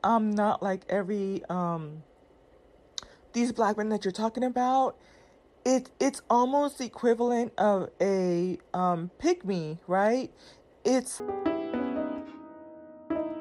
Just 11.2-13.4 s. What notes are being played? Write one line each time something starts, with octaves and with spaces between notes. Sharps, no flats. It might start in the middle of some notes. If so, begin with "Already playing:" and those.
Already playing: B3 G#4
G4
E4
B3
C#4
D#4
E4
D#4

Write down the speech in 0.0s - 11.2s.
i'm not like every um these black men that you're talking about it it's almost equivalent of a um pick me right? It's